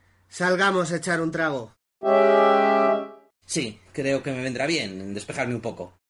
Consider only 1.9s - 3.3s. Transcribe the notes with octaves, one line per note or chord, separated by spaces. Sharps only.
G#3 C#4 G4 E5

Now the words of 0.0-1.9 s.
Salgamos a echar un trago.